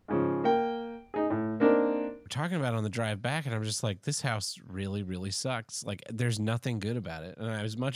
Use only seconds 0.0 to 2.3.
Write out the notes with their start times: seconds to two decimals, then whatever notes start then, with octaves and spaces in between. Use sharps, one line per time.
0.08 G#2 C#3 F3
0.44 A#3 G5
1.14 D#4 G#4
1.30 A2
1.60 A#3 C4 D4 D#4 A#4